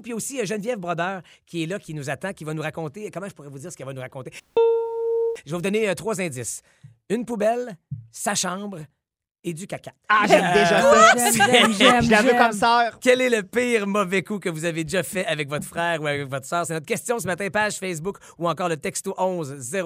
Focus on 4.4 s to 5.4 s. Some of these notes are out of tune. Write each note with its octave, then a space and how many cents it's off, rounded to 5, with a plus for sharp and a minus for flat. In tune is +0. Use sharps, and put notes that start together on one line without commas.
A#4 -25